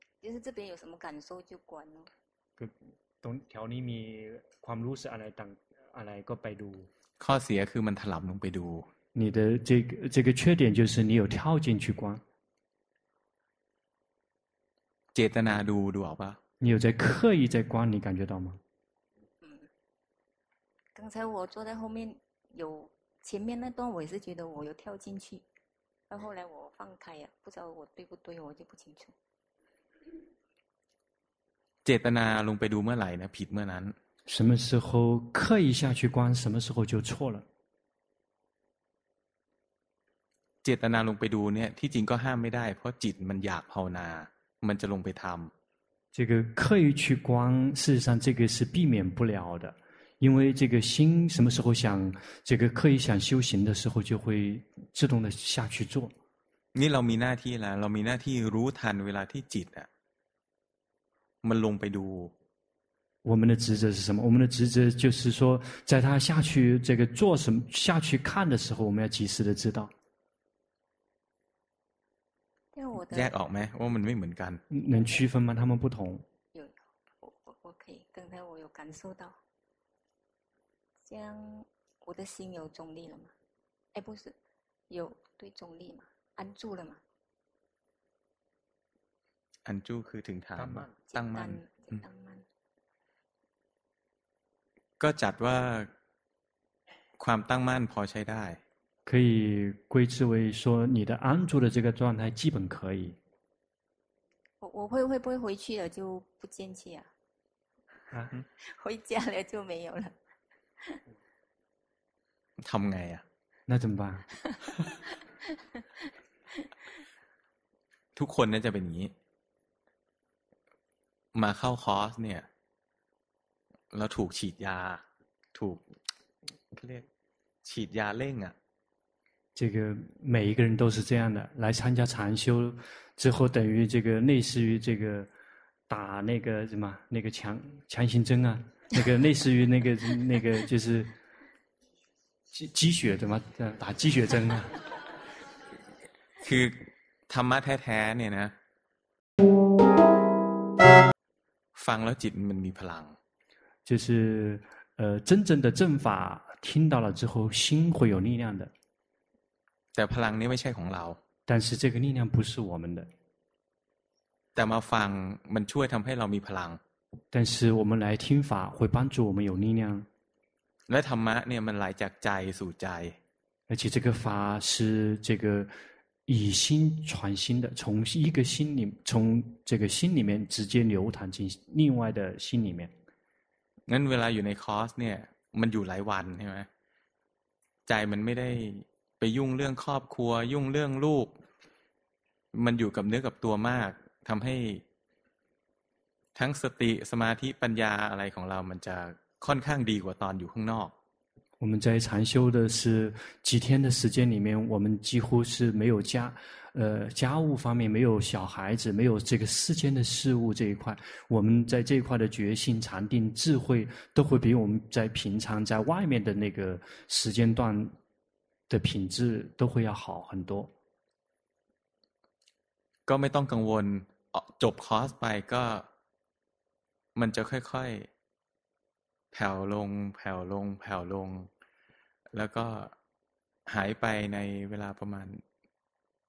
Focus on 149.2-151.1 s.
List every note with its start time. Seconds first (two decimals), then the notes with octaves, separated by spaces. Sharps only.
149.39 G3 G#3
149.79 C4 G#4 A#4
149.97 E4
150.80 C3 F#3 E5 F5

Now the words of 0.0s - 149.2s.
就是这边有什么感受就观咯。个当条里面ความรู้สึกอะไรต่างอะไรก็ไปดู。ข้อเสียคือมันถลำลงไปดู。你的这个这个缺点就是你有跳进去观。เจตนาดูดูออกปะ？你有在刻意在观，你感觉到吗？嗯，刚才我坐在后面，有前面那段，我也是觉得我有跳进去。到后来我放开呀，不知道我对不对，我就不清楚。เจตนาลงไปดูเมื่อไหร่นะผิดเมื่อนั้น。什么时候刻意下去观，什么时候就错了。เจตนาลงไปดูเนี่ยที่จริงก็ห้ามไม่ได้เพราะจิตมันอยากภาวนามันจะลงไปทำ。这个刻意去观，事实上这个是避免不了的。因为这个心什么时候想这个刻意想修行的时候，就会自动的下去做。นี่เรามีหน้าที่แล้วเรามีหน้าที่รู้ทันเวลาที่จิตอ่ะมันลงไปดู我们的职责是什么？我们的职责就是说，在他下去这个做什么下去看的时候，我们要及时的知道。แยกออกไหมว่ามันไม่เหมือนกัน能区分吗？他们不同。有，我我我可以，刚才我有感受到，这样我的心有中立了吗？哎，不是，有对中立吗？安住了吗？安住คือถึงฐานตั้งมั่นตั้งมั่นก็จัดว่าความตั้งมั่นพอใช้ได้可以归之为说你的安住的这个状态基本可以。我我会会不会回去了就不见去啊？啊，回家了就没有了。ทำไง啊？那怎么办？ทุกคนน่าจะเป็นอย่างนี้มาเข้าคอร์สเนี่ยเราถูกฉีดยาถูกเรียกฉีดยาเร่งอ่ะ这个每一个人都是这样的，来参加禅修之后，等于这个类似于这个打那个什么那个强强心针啊，那个类似于那个那个就是鸡鸡血的嘛，打鸡血针啊。คือธรรมะแท้ๆเนี่ยนะ